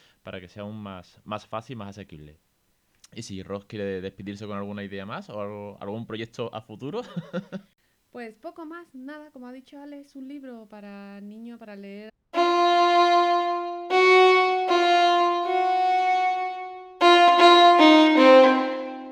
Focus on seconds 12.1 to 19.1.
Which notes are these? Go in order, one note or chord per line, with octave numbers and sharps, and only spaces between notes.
F4
F#4
F4
F#4
F4
F4
D#4
C4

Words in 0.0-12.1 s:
para que sea aún más, más fácil, más asequible. Y si Ross quiere despedirse con alguna idea más o algo, algún proyecto a futuro. Pues poco más, nada, como ha dicho Ale, es un libro para niños, para leer